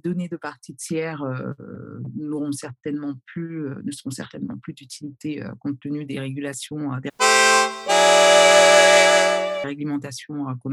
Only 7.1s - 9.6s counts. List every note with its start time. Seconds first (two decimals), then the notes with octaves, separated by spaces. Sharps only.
7.21 A3 G4 C5
7.90 F#3 E4 G#4 D5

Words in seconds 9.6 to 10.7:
réglementations qu'on